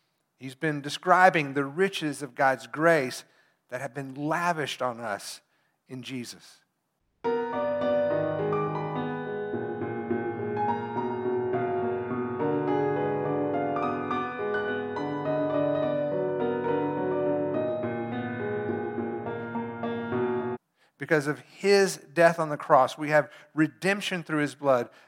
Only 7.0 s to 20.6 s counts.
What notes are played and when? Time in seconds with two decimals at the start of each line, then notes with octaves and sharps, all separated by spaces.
7.24 B3 A#4
7.53 B3 D5
7.81 B3 D5
8.10 D#3 D#5
8.39 G#3
8.53 D6
8.67 G#3
8.75 B5
8.95 B3
9.25 G#3
9.53 A#2
9.81 A#2
10.10 A#2
10.39 G#3
10.57 G#5
10.68 A#3 A#5
10.96 B2 A#5
11.25 B2
11.53 B2 F5
11.82 A#3
12.10 B2
12.39 D3 A#4
12.67 D3 G#4
12.96 G#3 B4
13.25 D3 D5
13.53 B3 F5
13.76 D6
13.83 B3 D#6
14.11 B3 D6
14.39 G#3
14.54 F#6
14.68 B3
14.96 D3 B5
15.25 D3 D#5
15.50 D5
15.54 D3 D#5
15.75 D#5
15.82 B3 D5
16.11 F#3 B4
16.28 B4
16.40 B3 A#4
16.64 A#4
16.68 D3 B4
16.97 F#3
17.11 D5
17.26 D3
17.54 A#2 D#5
17.83 A#2
18.12 B3
18.40 G#3
18.69 A#2
18.98 A#2
19.26 A#3
19.55 A#3
19.83 A#3
20.12 B2
20.40 B2